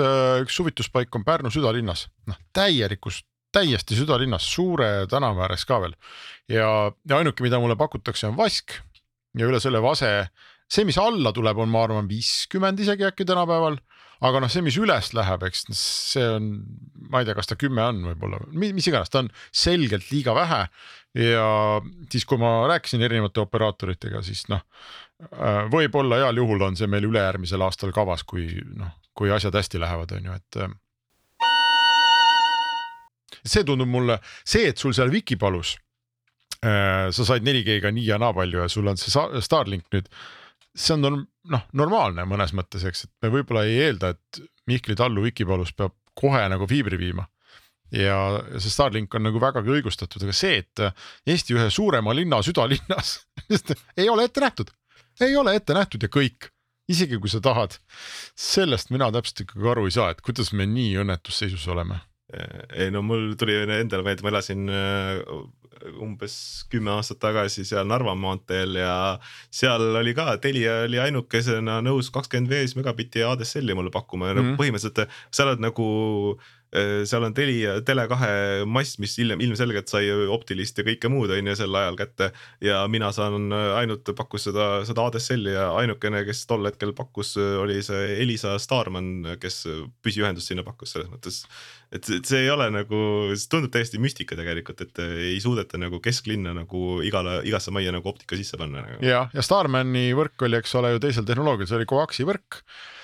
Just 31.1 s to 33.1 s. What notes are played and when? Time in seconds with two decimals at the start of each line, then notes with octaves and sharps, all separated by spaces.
31.41 A#5 F#6